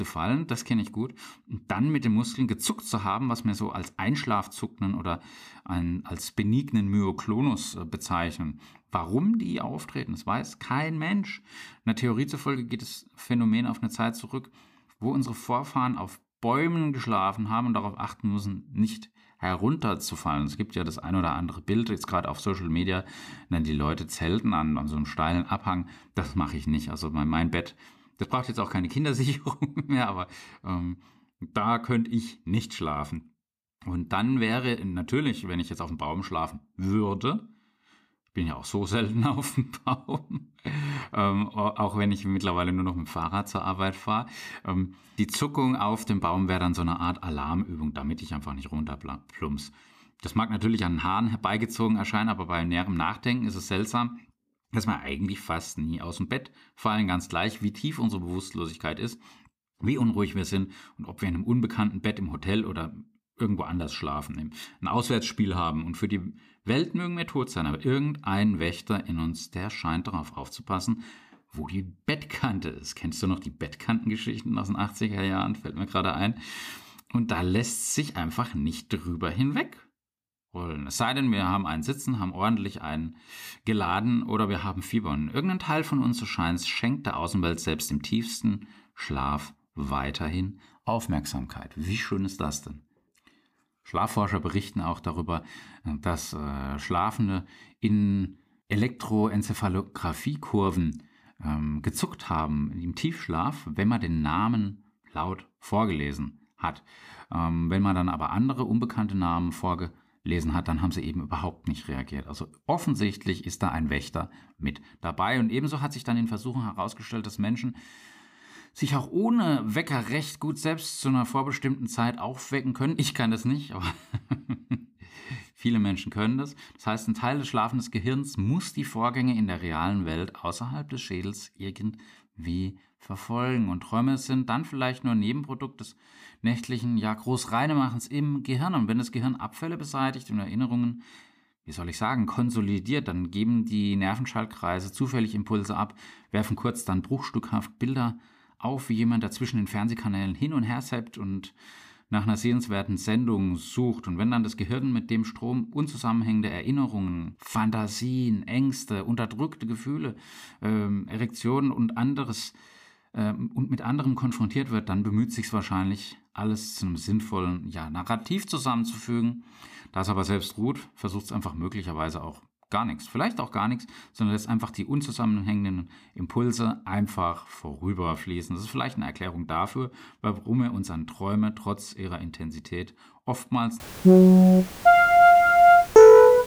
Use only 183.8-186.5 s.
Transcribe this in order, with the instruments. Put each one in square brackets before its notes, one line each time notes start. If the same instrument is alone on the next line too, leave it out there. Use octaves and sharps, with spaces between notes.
[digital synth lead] F#3
F5
[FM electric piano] A4 [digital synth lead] B4